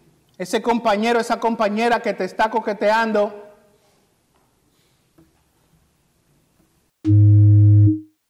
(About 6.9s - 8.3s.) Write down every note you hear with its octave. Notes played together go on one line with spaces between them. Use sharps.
G#2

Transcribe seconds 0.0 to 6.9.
ese compañero, esa compañera que te está coqueteando,